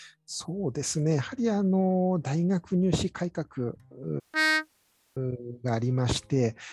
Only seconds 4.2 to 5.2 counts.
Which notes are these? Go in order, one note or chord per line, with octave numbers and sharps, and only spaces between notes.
D#4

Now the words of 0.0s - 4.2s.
そうですね、やはりあの大学入試改革